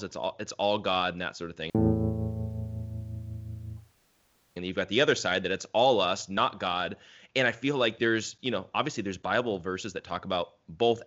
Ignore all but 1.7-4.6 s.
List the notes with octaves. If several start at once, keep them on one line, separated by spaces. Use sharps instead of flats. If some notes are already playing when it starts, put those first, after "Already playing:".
E2 A2